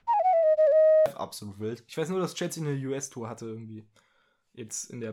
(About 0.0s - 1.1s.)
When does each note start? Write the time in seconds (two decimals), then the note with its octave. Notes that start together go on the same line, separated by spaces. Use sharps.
0.08 A#5
0.14 G#5
0.20 E5
0.23 F#5
0.33 E5
0.43 D#5
0.57 D#5
0.67 C#5
0.72 D#5